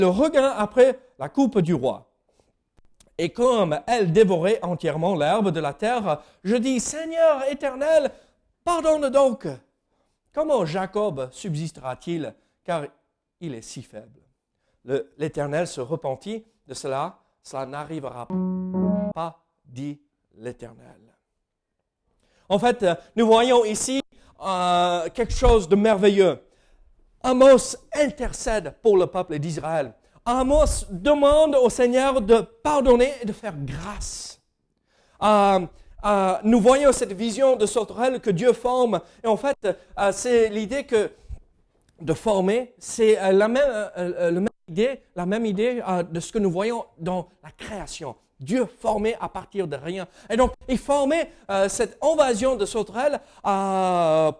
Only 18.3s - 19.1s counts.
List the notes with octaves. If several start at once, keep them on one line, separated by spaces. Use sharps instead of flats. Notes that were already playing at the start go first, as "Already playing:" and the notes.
Already playing: F#3
F#3
G#3